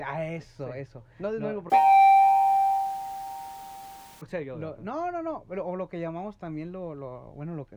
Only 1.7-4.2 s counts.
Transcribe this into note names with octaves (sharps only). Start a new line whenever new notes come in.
G5 A#5